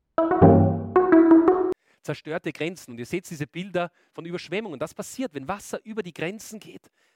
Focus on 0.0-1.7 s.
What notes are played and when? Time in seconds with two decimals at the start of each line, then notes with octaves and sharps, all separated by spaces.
0.18 E4
0.31 F#4
0.42 G2 E3 A#3 C#4 G4
0.96 F#4
1.12 E4
1.31 E4
1.48 F#4